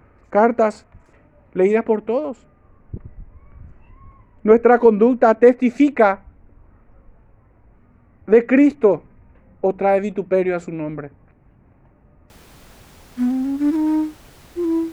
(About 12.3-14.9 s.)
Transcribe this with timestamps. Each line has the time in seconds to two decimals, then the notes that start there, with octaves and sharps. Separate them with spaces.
13.18 B3
13.31 C4
13.45 C#4
13.59 D4
13.72 E4
13.76 D#4
14.56 F4
14.64 E4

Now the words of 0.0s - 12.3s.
cartas leídas por todos. Nuestra conducta testifica de Cristo o trae vituperio a su nombre.